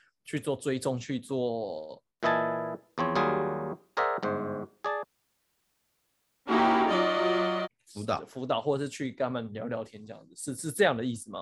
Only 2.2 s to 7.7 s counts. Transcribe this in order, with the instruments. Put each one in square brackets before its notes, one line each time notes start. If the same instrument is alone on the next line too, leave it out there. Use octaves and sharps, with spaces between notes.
[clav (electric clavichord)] A#2 E3 E4 D#5 G#5 A5
E2 F3 C4 C#5
D#2 F#3 G3 F4 G#4
G#4 A#4 C5 D5 E5 F#5
G1 G#2 C5
G#4 D5 A5
[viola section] A#3 C#4 D#4 E4 F#4 G4
F#3 F4 D5 D#5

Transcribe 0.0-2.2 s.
去做追踪，去做